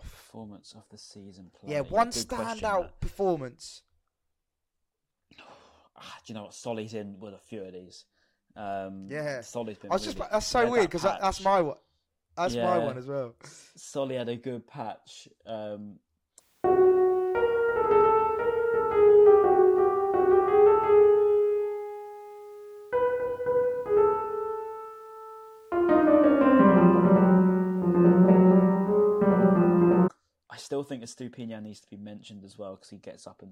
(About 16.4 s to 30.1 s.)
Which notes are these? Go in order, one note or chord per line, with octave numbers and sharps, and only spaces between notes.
F#4
A#4
A#4
A4
G#4
A4
A4
A#4
A4
G#4
G#4
G4
F#4
G4
F#4
G4
G#4
A4
G#4
B4
B4
B4
G#4
A4
F4
D#4
D4
C#4
C4
G3
F#3
F3
F#3
G3
F#3
F3
F3
F#3
G3
F#3
G3
G#3
G3
F#3
G3
F3
F3
F#3